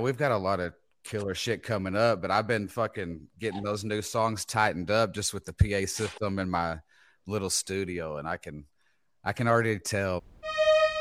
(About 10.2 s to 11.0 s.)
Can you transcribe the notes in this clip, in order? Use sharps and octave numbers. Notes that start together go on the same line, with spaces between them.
D#5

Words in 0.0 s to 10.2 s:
we've got a lot of killer shit coming up. But I've been fucking getting those new songs tightened up just with the PA system in my little studio, and I can I can already tell,